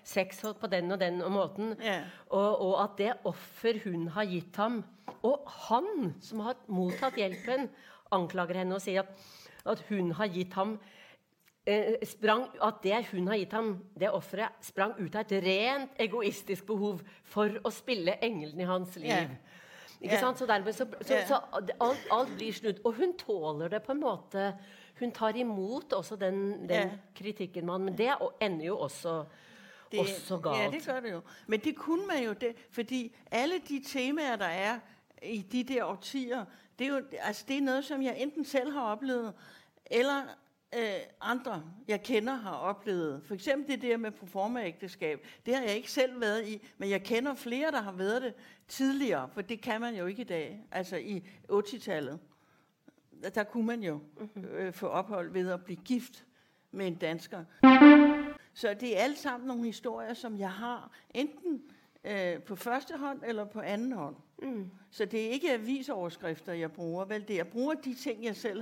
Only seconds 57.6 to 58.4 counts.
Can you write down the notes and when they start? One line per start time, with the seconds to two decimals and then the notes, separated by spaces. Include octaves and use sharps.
57.63 C4
57.81 D4